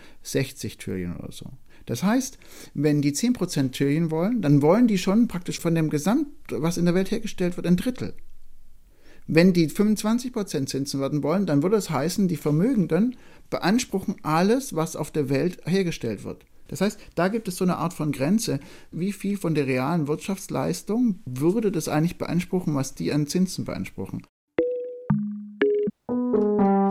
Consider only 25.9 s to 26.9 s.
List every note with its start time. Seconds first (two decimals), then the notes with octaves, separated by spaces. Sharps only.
26.09 B3
26.33 G#3
26.59 G3